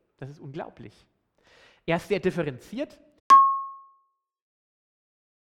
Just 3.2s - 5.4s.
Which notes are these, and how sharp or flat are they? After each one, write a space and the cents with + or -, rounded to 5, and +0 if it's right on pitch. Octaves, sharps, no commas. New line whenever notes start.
C#6 -35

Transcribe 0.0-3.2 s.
Das ist unglaublich. Er ist sehr differenziert